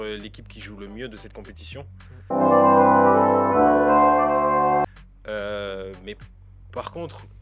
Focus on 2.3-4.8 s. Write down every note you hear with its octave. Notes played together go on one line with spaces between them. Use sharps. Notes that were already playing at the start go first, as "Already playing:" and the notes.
Already playing: G2 E3 G3 C4
C5
D5
C5
B4
G4
A4
D2 D3 A3 B4
C5
D5
C5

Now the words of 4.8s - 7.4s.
Euh, mais par contre,